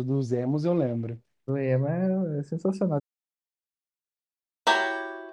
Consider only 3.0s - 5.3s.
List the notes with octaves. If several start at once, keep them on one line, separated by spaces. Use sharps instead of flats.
E4 F#4 G4 C#5 A#5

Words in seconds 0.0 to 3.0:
o dos emos eu lembro. O emo é, é sensacional.